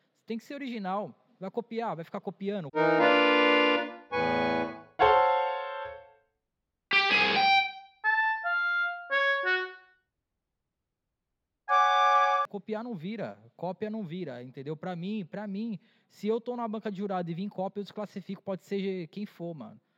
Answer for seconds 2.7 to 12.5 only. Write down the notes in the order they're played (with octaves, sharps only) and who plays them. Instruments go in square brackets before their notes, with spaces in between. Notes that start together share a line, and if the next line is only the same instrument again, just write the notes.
[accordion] E3 D#4 A#4
A#3 D4 F4 B4 F5
E2 A2 B4 G#5 C#6
[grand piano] A4 C5 C#5 F5 F#5
[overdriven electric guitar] G4
C2 G#4
G5
[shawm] A5
F5
C#5
F#4
[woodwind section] C#5 F#5 G#5 D6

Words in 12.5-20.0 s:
Copiar não vira, cópia não vira, entendeu? Pra mim, para mim, se eu tô na banca de jurado e vim cópia, eu desclassifico, pode ser quem for, mano.